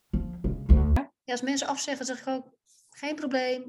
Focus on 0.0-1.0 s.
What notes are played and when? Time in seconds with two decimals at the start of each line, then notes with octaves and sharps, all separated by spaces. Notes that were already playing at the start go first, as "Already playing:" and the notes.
0.13 F3
0.44 C#3 G#3
0.69 D2 A3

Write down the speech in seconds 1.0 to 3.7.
Ja, als mensen afzeggen, zeg ik ook, geen probleem.